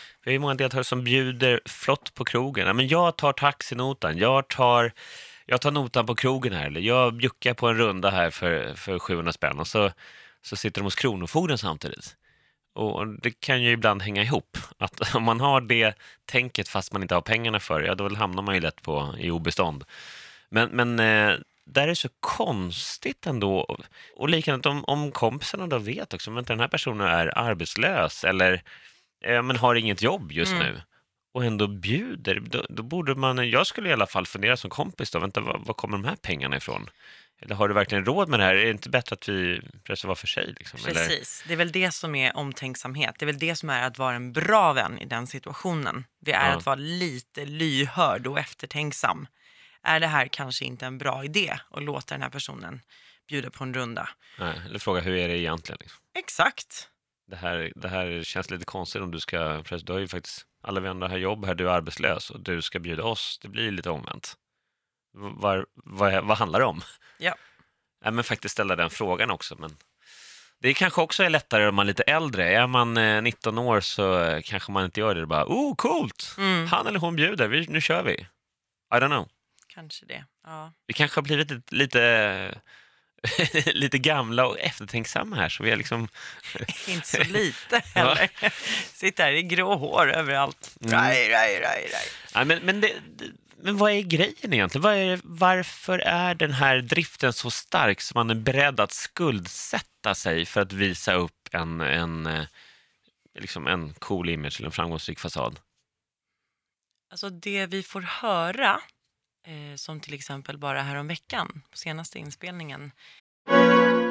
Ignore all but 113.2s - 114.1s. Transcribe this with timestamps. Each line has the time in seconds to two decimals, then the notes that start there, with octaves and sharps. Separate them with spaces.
113.49 F3 A#3 C#4 B4 C#5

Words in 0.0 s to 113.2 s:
har ju många deltagare som bjuder flott på krogen. Ja, men jag tar taxinotan, jag tar, jag tar notan på krogen här, eller jag bjuckar på en runda här för, för 700 spänn och så, så sitter de hos Kronofogden samtidigt. Och det kan ju ibland hänga ihop. Att om man har det tänket fast man inte har pengarna för det, ja då hamnar man ju lätt på, i obestånd. Men, men eh, där är det så konstigt ändå. Och likadant om, om kompisarna då vet också, att den här personen är arbetslös eller eh, men har inget jobb just Mm. nu och ändå bjuder, då, då borde man, jag skulle i alla fall fundera som kompis då, vänta, var, var kommer de här pengarna ifrån? Eller har du verkligen råd med det här? Är det inte bättre att vi pressar var för sig? Liksom? Eller? Precis, det är väl det som är omtänksamhet. Det är väl det som är att vara en bra vän i den situationen. Det är Ja. att vara lite lyhörd och eftertänksam. Är det här kanske inte en bra idé att låta den här personen bjuda på en runda? Nej, eller fråga, hur är det egentligen? Liksom? Exakt. Det, här, det här känns lite konstigt om du ska, för du har ju faktiskt, alla vi andra har jobb här, du är arbetslös och du ska bjuda oss, det blir lite omvänt. Var, vad, vad handlar det om? Ja. Nej, men faktiskt ställa den frågan också. Men det kanske också är lättare om man är lite äldre. Är man eh, 19 år så eh, kanske man inte gör det. Bara, oh, coolt! Mm. Han eller hon bjuder, vi, nu kör vi. I don't know. Kanske det. Ja. Vi kanske har blivit lite, lite, lite gamla och eftertänksamma här, så vi är liksom... Inte så lite heller. Sitter här i grå hår överallt. Mm. Raj, raj, raj, raj. Nej, men, men, det, det, men vad är grejen egentligen? Vad är, varför är den här driften så stark så man är beredd att skuldsätta sig för att visa upp en, en, eh, liksom en cool image eller en framgångsrik fasad? Alltså det vi får höra, eh, som till exempel bara här om veckan på senaste inspelningen,